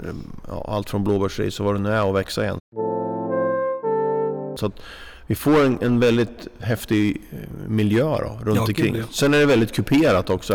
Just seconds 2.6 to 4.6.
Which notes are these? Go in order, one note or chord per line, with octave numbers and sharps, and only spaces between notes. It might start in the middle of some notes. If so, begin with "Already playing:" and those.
A2 F3 C4 A4
C5
D3 G3 C4 A4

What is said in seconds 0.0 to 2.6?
eh, ja, allt från blåbärsris och vad det nu är att växa igen.